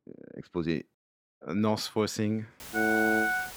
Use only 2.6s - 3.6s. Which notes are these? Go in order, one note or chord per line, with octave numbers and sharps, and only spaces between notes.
A2 F#5